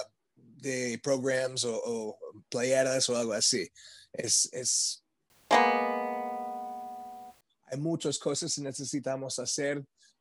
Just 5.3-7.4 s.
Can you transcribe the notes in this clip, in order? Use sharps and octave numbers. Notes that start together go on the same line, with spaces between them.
G#3 A#3 B3